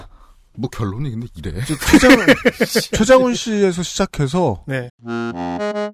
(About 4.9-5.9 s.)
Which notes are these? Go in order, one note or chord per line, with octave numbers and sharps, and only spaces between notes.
A#2
F2
G#3
G#3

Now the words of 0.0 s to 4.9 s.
뭐 결론이 근데 이래. 최장훈, 최장훈 씨에서 시작해서 네.